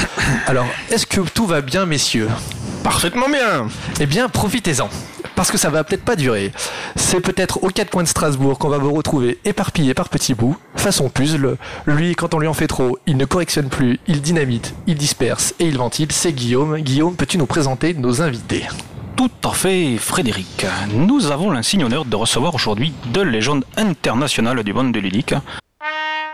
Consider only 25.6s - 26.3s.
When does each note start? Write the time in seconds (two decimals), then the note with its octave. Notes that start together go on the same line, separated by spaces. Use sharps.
25.82 D#4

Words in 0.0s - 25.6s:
Alors est-ce que tout va bien messieurs? Parfaitement bien. Eh bien, profitez-en. Parce que ça va peut-être pas durer. C'est peut-être aux quatre coins de Strasbourg qu'on va vous retrouver éparpillé par petits bouts, façon puzzle. Lui, quand on lui en fait trop, il ne correctionne plus, il dynamite, il disperse et il ventile. C'est Guillaume. Guillaume, peux-tu nous présenter nos invités? Tout à fait, Frédéric. Nous avons l'insigne honneur de recevoir aujourd'hui deux légendes internationales du monde de ludique,